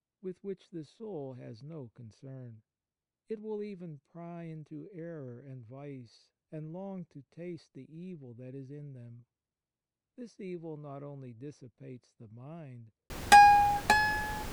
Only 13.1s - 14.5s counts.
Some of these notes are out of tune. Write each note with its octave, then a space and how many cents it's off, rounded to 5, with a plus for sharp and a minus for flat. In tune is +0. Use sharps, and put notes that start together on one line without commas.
G#5 -25
G#5 +40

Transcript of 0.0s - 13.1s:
with which the soul has no concern. It will even pry into error and vice, and long to taste the evil that is in them. This evil not only dissipates the mind,